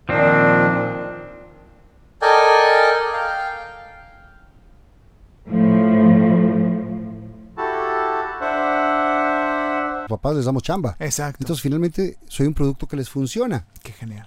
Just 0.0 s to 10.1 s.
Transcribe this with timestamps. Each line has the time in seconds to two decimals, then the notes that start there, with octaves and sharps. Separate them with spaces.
0.09 A#2 D#3 F3 C4 D4
2.22 A4 A#4 D5 D#5 G5 G#5
3.13 F5 G5
5.46 A2 F3
7.57 E4 F#4 G4 A4 A5
8.41 D4 C5 E5 F#5